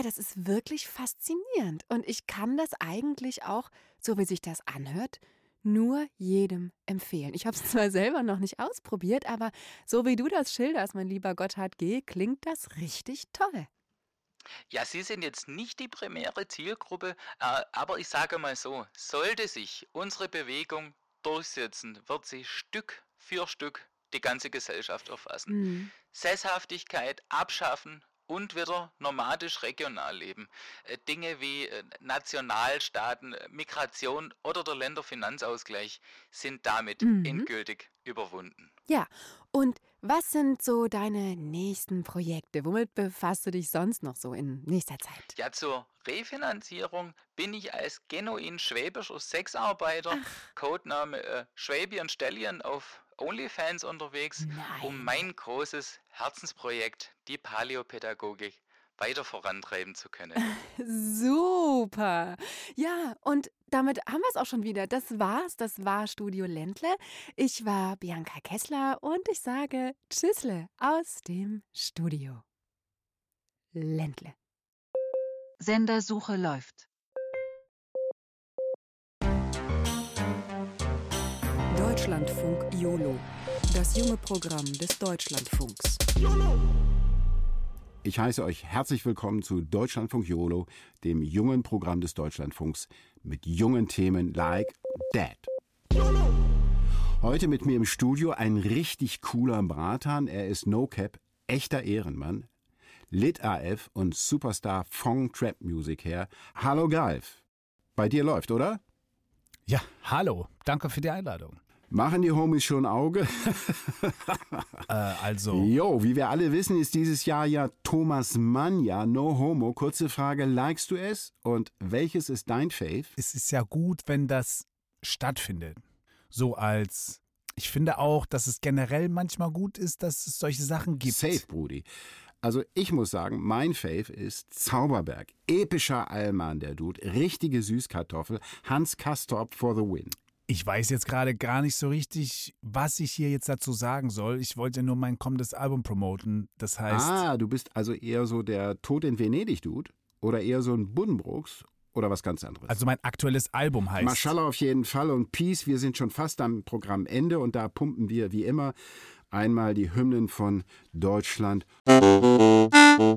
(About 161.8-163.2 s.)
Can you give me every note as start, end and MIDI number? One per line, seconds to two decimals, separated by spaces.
161.88 161.98 48
162.01 162.16 43
162.22 162.33 47
162.38 162.63 45
162.73 162.93 62
162.99 163.11 45